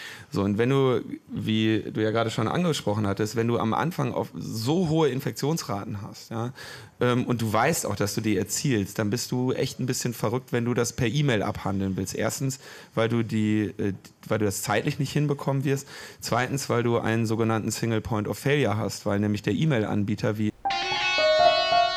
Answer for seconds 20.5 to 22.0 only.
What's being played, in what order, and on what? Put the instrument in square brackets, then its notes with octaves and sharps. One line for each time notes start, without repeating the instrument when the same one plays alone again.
[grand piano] G5
[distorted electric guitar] F4
F#4
[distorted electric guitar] F4 [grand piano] G#5
[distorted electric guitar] F#4
[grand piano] D#5
F5
E5
F5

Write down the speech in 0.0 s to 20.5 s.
So, und wenn du, wie du ja gerade schon angesprochen hattest, wenn du am Anfang auf so hohe Infektionsraten hast, ja, ähm, und du weißt auch, dass du die erzielst, dann bist du echt ein bisschen verrückt, wenn du das per E-Mail abhandeln willst. Erstens, weil du die, äh, weil du das zeitlich nicht hinbekommen wirst. Zweitens, weil du einen sogenannten Single Point of Failure hast, weil nämlich der E-Mail-Anbieter, wie